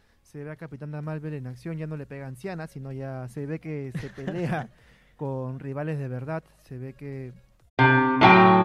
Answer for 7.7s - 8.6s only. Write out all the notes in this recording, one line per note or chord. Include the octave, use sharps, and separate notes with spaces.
C3
A2 F#3 G5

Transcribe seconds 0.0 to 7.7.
Se ve a Capitana Marvel en acción, ya no le pega anciana, sino ya se ve que se pelea con rivales de verdad. Se ve que